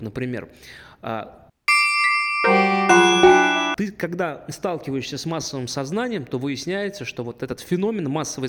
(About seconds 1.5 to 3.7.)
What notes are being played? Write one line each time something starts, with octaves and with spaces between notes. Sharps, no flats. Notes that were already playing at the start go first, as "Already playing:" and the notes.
D6 C7 D7
B6
G3 F#4 G4 A#4 C5
F#3 F4 G#4 F#5 C6 F#6 E7
D4 E4 F#4 G5 G#5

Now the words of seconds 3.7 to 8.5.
ты, когда сталкиваешься с массовым сознанием, то выясняется, что вот этот феномен массовой